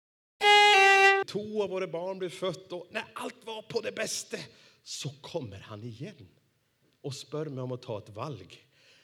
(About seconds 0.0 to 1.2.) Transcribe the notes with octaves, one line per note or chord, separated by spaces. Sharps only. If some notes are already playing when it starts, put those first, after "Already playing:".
G#4
G4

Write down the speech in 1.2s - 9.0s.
Två av våra barn blev fött och när allt var på det bästa så kommer han igen och spör mig om att ta ett valg.